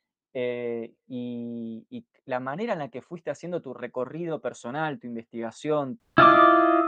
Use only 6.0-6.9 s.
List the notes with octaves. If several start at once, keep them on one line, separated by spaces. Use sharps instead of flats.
E4 F4 D#5 D6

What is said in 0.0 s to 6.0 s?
Eh, y, y, la manera en la que fuiste haciendo tu recorrido personal, tu investigación,